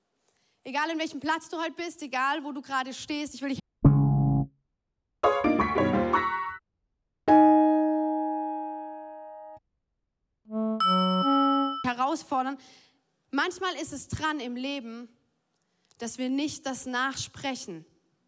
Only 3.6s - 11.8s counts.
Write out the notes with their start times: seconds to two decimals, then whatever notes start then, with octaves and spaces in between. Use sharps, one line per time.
3.85 A1 C#3 G#3 C#4
5.23 G#4 B4 C#5 F5 C6 D#6
5.44 A#3 D4 D#4 F4 D6 D7
5.58 D2 C#6 B6
5.75 G2 B2 D#3 C#5
5.93 D#2 F4 C5
6.13 A#5 C#6 E6 F#6 A#6 B6
7.28 D#4 G#5
10.48 A3
10.80 F#3 E6
11.24 C#4